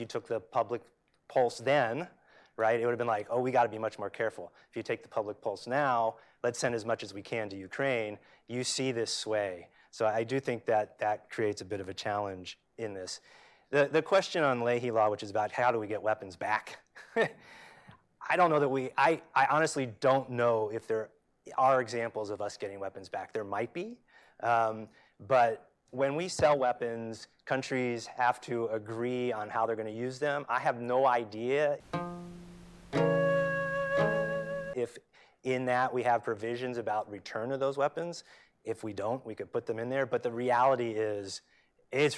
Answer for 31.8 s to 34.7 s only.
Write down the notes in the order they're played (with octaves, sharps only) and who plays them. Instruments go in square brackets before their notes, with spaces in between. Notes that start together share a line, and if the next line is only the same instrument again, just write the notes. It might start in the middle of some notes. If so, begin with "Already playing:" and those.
[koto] F3
[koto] C#3 E3 A#4 [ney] C#5
[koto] E3 G#3 A3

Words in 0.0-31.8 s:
you took the public pulse then, right, it would have been like, oh, we got to be much more careful. If you take the public pulse now, let's send as much as we can to Ukraine, you see this sway. So I do think that that creates a bit of a challenge in this. The, the question on Leahy law, which is about how do we get weapons back, I don't know that we, I, I honestly don't know if there are examples of us getting weapons back. There might be, um, but when we sell weapons, countries have to agree on how they're going to use them. I have no idea